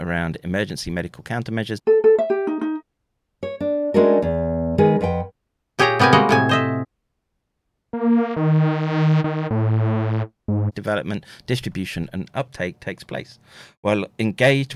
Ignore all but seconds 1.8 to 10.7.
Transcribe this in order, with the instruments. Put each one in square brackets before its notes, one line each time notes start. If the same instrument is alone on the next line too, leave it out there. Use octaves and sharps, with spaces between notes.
[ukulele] A4
A4
E5
G4
D#4
D#4
[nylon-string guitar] C#5
D4
G#3 A3 C#4 D4 F#4 A#4
E2
D#3 G#3 G#4 B4
F2 B4 F#5 G5
[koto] A#2 G4 G#4 C#5 G5 A#5
C3 B3 G4 A#4 G#5
G3 G#3 A#3 F#4 D#5 F#5
A2 C3 G#5
C5 D#5 E5
[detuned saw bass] A#3
D#3
D#3
A2
G#2